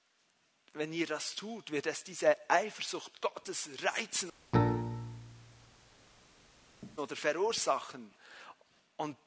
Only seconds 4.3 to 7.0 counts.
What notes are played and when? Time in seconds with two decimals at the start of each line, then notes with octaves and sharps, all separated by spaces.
4.53 A#1 A#2 A4 A#5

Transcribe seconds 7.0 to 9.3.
oder verursachen. Und